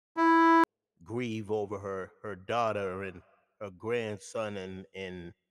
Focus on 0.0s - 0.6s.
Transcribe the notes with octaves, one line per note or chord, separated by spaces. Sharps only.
E4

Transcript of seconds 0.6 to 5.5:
grieve over her her daughter and her grandson and and